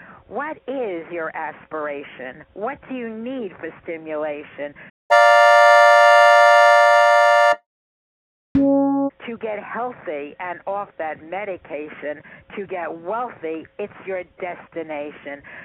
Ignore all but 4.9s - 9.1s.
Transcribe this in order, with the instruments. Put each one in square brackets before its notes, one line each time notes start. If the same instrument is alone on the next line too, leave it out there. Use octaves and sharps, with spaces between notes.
[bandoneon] D5 F5 A#5
[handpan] C#4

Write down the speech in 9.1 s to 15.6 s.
to get healthy and off that medication? To get wealthy, it's your destination.